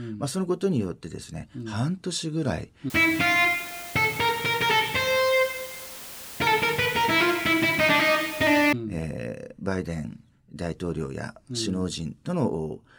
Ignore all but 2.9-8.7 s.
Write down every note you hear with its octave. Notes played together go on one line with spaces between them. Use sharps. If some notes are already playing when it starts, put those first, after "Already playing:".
E4
F4
A4
A#4
A#4
A#4
A4
C5
A#4
A4
A#4
B4
A#4
E4
F4
E4
E4
D#4
D4
D#4
D#4
D4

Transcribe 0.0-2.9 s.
まあ、そのことによってですね、半年ぐらい、